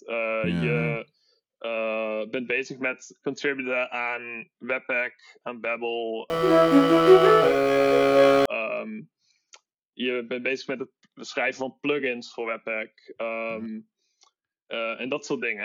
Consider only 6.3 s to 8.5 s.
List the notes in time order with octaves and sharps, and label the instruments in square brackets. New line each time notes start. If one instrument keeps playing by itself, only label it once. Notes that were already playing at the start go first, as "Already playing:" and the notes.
Already playing: [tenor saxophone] E3
[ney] F#4
E4
C#4
E4
F#4
F#4
A4
[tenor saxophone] C#3 [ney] B4
[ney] C#5
B4
C#5